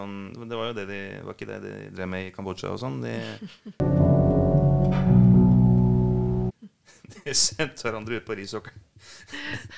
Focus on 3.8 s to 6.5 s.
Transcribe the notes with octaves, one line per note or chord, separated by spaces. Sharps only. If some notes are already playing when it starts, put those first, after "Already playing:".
Already playing: F#1 F2 C#3 D4 F#4
F#1
C#3
F#1
F#3
B1
B2